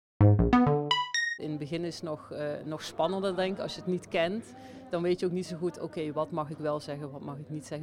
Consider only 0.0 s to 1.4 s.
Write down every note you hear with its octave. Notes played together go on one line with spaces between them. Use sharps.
G#2
A#1
B3
D3
B5
A#6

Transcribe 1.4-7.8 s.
In het begin is het nog, uh, nog spannender, denk ik. Als je het niet kent, dan weet je ook niet zo goed... oké, wat mag ik wel zeggen, wat mag ik niet zeggen.